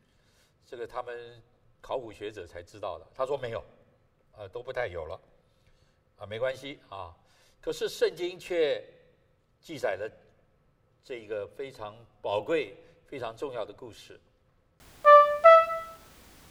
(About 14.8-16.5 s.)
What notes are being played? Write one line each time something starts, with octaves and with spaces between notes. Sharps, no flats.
D5
E5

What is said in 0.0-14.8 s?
这个他们考古学者才知道的。他说没有，呃，都不太有了，啊，没关系啊。可是圣经却记载了这一个非常宝贵、非常重要的故事。